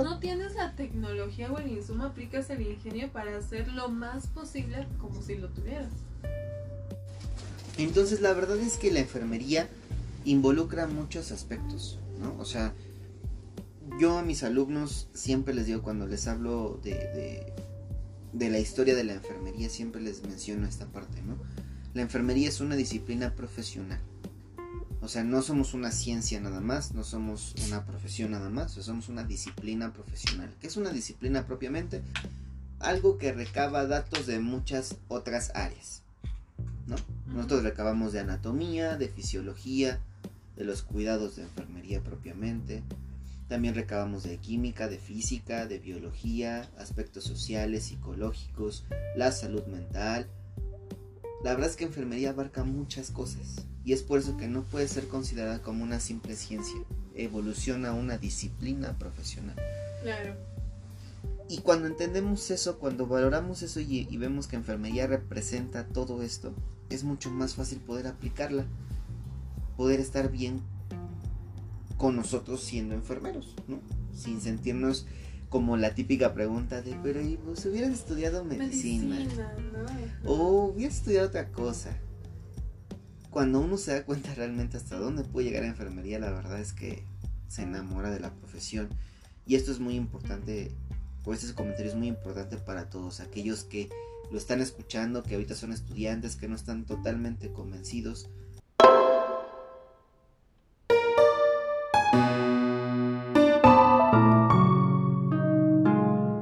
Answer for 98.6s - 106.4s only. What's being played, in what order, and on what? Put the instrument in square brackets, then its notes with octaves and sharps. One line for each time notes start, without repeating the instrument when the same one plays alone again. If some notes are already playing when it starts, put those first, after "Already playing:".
[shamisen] C5 E5
[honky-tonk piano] A#4
D5
G#5
B2
D4
[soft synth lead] B3 [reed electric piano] C5 D6 [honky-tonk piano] A5 B5 [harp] D#6
[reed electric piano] E5
[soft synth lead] A#2 [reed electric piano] A3 E4 [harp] A#5 D6 F6
[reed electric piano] C#3 F#3 [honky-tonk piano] C#6
[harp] D#4
G#3 F4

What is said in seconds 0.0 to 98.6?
no tienes la tecnología o el insumo, aplicas el ingenio para hacer lo más posible como si lo tuvieras. Entonces la verdad es que la enfermería involucra muchos aspectos, ¿no? O sea, yo a mis alumnos siempre les digo cuando les hablo de, de, de la historia de la enfermería, siempre les menciono esta parte, ¿no? La enfermería es una disciplina profesional. O sea, no somos una ciencia nada más, no somos una profesión nada más, somos una disciplina profesional. ¿Qué es una disciplina propiamente? Algo que recaba datos de muchas otras áreas. ¿no? Nosotros recabamos de anatomía, de fisiología, de los cuidados de enfermería propiamente. También recabamos de química, de física, de biología, aspectos sociales, psicológicos, la salud mental. La verdad es que enfermería abarca muchas cosas y es por eso que no puede ser considerada como una simple ciencia. Evoluciona una disciplina profesional. Claro. Y cuando entendemos eso, cuando valoramos eso y, y vemos que enfermería representa todo esto, es mucho más fácil poder aplicarla, poder estar bien con nosotros siendo enfermeros, ¿no? Sin sentirnos como la típica pregunta de, pero ¿y vos hubieras estudiado medicina? Medicina, ¿no? O hubieras estudiado otra cosa. Cuando uno se da cuenta realmente hasta dónde puede llegar a enfermería, la verdad es que se enamora de la profesión. Y esto es muy importante, o este comentario es muy importante para todos aquellos que lo están escuchando, que ahorita son estudiantes, que no están totalmente convencidos.